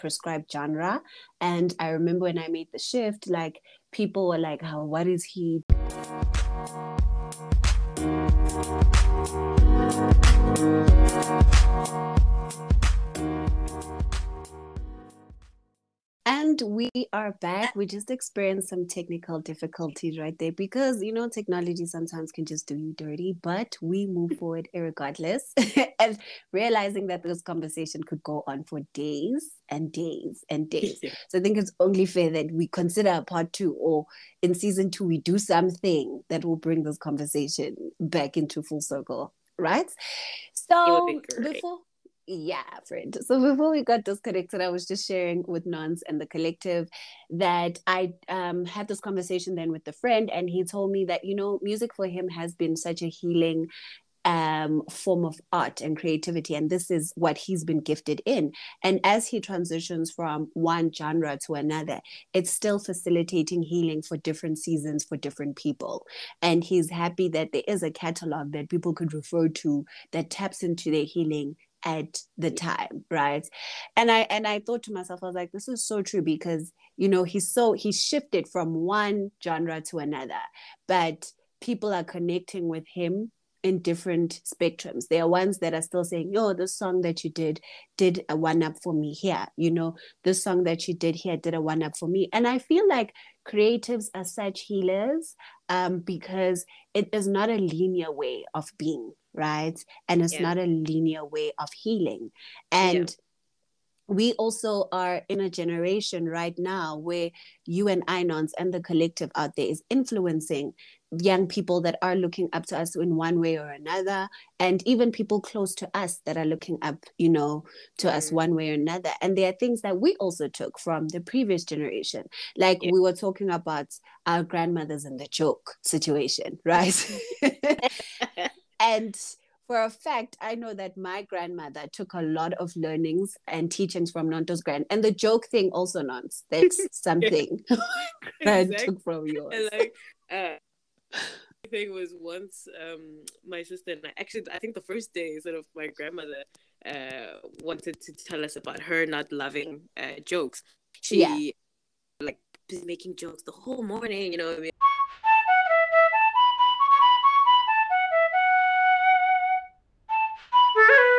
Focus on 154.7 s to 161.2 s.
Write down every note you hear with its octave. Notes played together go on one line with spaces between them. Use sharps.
C#6
A5
F#5
F#5
E5
E5
A5
B5
B5
C#6
C#6
B5
C#6
B5
A5
F#5
E5
F#5
A5
B5
A4
C#5
B4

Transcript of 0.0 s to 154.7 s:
prescribed genre. And i remember when i made the shift like people were like oh what is he And we are back. We just experienced some technical difficulties right there because, you know, technology sometimes can just do you dirty, but we move forward regardless and realizing that this conversation could go on for days and days and days. So I think it's only fair that we consider a part two or in season two, we do something that will bring this conversation back into full circle, right? So before yeah, friend. So before we got disconnected, I was just sharing with Nons and the collective that I um, had this conversation then with the friend, and he told me that, you know, music for him has been such a healing um, form of art and creativity. And this is what he's been gifted in. And as he transitions from one genre to another, it's still facilitating healing for different seasons for different people. And he's happy that there is a catalog that people could refer to that taps into their healing at the time right and i and i thought to myself i was like this is so true because you know he's so he shifted from one genre to another but people are connecting with him in different spectrums. There are ones that are still saying, "Oh, this song that you did did a one up for me here." You know, this song that you did here did a one up for me. And I feel like creatives are such healers um, because it is not a linear way of being right? And it's yeah. not a linear way of healing. And yeah we also are in a generation right now where you and Inons and the collective out there is influencing young people that are looking up to us in one way or another, and even people close to us that are looking up, you know, to mm-hmm. us one way or another. And there are things that we also took from the previous generation. Like yeah. we were talking about our grandmothers and the joke situation, right? and for a fact, I know that my grandmother took a lot of learnings and teachings from Nonto's grand. And the joke thing also, Nons, that's something that exactly. took from yours. like, uh, thing was once um, my sister and I actually I think the first day sort of my grandmother uh, wanted to tell us about her not loving uh, jokes. She yeah. Been making jokes the whole morning. You know, me